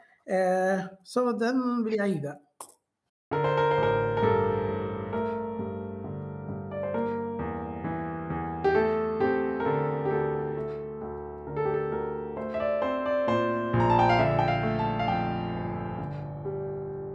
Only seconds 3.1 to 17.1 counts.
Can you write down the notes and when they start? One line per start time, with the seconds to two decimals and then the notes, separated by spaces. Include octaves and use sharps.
3.31 D3 A#4
3.44 C5
3.57 A#4
3.71 C5
3.77 A1
3.83 A#4
4.17 A#4
4.23 G2 A4
4.68 A1
5.13 A3 A#4
5.59 G2
6.04 D3
6.48 G2
6.71 D5
6.83 C5
6.94 A#3 A#4
7.39 E2
7.84 E3
8.30 E2
8.64 G4
8.75 A3 A4
9.20 C4 G4
9.60 A#4
9.65 D3 A4
10.05 G4
10.11 D2 A4
10.57 A3
11.01 D2
11.47 D3 A#4
11.56 A4
11.65 G4
11.74 A4
11.91 D2 A#4
12.37 A3 C5
12.54 E5
12.60 D5
12.82 C4 C5
13.06 D5
13.27 A#2 C5
13.73 A#1
13.80 A#5
13.90 A5
13.99 G5
14.09 F5
14.19 D3 E5
14.39 G5
14.48 F5
14.63 A3
14.79 A5
14.99 F5
15.08 F2 G5
15.54 G1
15.99 D3
16.45 G3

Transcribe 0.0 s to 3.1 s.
Eh, så den vil jeg hive.